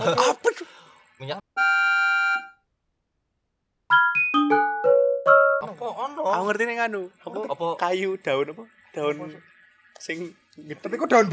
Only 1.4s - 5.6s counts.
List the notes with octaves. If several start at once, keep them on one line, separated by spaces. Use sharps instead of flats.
G5 F6
B5 F6 G#6 G7
D#7
D4 D#6 G7
A4 G#5 F#6
B4 C#5
C#5 D#5 C#6 E6 F6